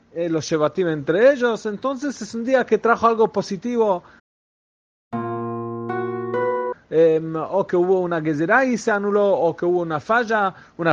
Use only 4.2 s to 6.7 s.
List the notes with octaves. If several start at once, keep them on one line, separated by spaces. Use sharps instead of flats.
A#2
F#4
B4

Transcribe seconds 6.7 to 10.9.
Em, o que hubo una gezerá y se anuló, o que hubo una falla, una